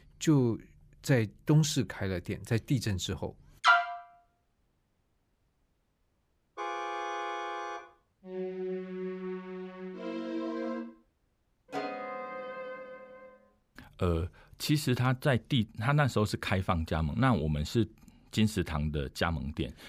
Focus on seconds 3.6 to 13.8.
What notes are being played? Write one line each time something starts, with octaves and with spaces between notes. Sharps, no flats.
F5 B5 D6 E6 G6 C7
F4 G#4 B4 C5 C#6 D6
F#3
A#3 E4 C5
G#3 B3 C#4 C5